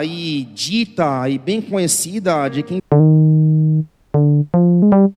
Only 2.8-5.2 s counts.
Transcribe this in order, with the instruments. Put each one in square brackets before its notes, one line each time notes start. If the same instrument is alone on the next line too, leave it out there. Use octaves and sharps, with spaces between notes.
[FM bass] D3
D#3
D3
F3
G#3
G3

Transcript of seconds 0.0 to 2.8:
e dita e bem conhecida de quem